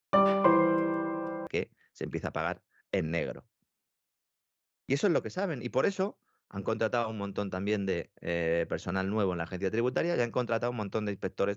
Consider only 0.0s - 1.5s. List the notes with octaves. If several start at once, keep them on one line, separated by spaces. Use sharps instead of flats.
G3 D5 D6
E3 C5 C6